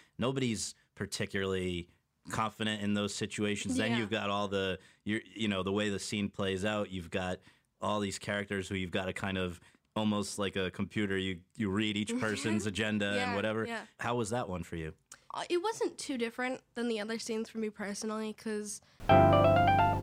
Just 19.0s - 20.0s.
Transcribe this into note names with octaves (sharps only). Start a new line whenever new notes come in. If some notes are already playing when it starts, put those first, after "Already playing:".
G1 G2 F3 C4 E4 E5 G5
D5
E5
F5
G5
F5 A5